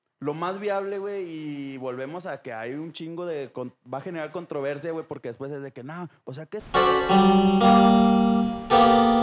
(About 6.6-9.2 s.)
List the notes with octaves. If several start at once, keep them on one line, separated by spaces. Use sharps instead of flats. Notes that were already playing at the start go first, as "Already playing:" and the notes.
C#4 F#4 A4 C5 D5 B5
F#3 G3
G3 A#3
A#3 B3 G4 A4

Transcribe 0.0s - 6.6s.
lo más viable, güey, y volvemos a que hay un chingo de. con- va a generar controversia, güey, porque después es de que, no, o sea que